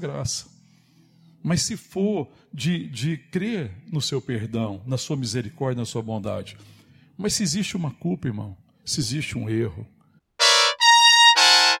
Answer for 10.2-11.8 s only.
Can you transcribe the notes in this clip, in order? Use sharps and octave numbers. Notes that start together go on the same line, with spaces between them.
A#4 B4 C#5 D5 E5
A#5
E4 A#4 C5 F#5 G#5 A5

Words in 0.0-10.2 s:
graça. Mas se for de, de crer no seu perdão, na sua misericórdia, na sua bondade, mas se existe uma culpa, irmão, se existe um erro,